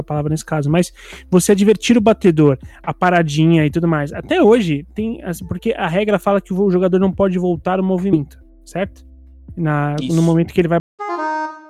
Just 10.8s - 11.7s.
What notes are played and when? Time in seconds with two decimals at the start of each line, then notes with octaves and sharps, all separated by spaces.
11.00 G#4
11.09 F4
11.17 D#4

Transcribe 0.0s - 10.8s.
a palavra nesse caso, mas você advertir o batedor, a paradinha e tudo mais. Até hoje tem, porque a regra fala que o jogador não pode voltar o movimento, certo? Na, no momento que ele vai